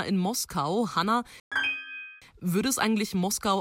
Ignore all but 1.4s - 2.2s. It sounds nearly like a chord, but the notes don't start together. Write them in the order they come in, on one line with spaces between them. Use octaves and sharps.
G#6 G6 G7 D#7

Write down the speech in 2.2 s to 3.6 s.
würde es eigentlich Moskau